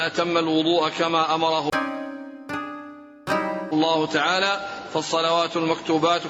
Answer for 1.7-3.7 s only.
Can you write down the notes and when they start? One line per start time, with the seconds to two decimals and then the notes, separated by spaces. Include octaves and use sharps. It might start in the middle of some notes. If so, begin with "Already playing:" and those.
1.72 C4 C#4 D#4 D5 G#5
2.49 D4 G#4
3.27 F#3 G3 D#4 E4